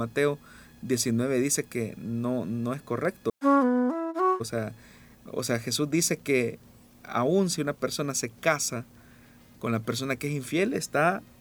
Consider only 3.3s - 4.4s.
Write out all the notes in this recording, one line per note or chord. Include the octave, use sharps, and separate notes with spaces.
C#4
B3
E4
E4
F#4